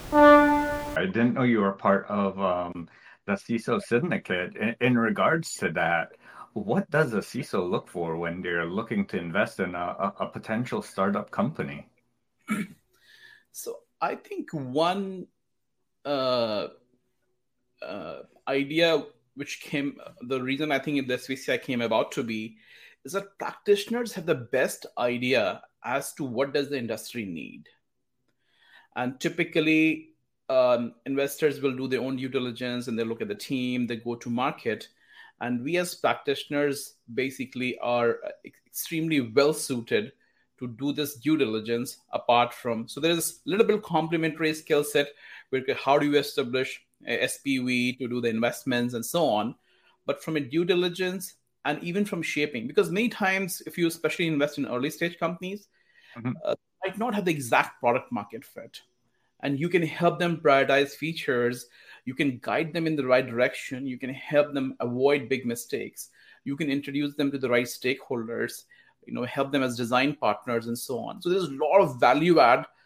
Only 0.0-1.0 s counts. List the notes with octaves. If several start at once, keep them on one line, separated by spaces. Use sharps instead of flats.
D4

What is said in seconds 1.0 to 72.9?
I didn't know you were part of um, the CISO syndicate. In, in, regards to that, what does a CISO look for when they're looking to invest in a, a, potential startup company? So I think one uh, uh, idea which came, the reason I think the SVCI came about to be, is that practitioners have the best idea as to what does the industry need. And typically, um, investors will do their own due diligence and they look at the team, they go to market. And we as practitioners basically are extremely well suited to do this due diligence apart from. So there's a little bit complementary skill set where how do you establish SPV to do the investments and so on. But from a due diligence and even from shaping, because many times if you especially invest in early stage companies, mm-hmm. uh, might not have the exact product market fit and you can help them prioritize features. You can guide them in the right direction. You can help them avoid big mistakes. You can introduce them to the right stakeholders you know help them as design partners and so on. So there's a lot of value add